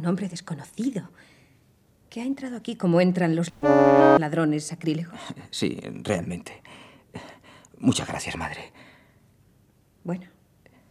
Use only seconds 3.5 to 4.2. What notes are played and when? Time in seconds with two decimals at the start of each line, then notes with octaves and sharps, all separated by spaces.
3.64 C#3 D4
3.99 D#4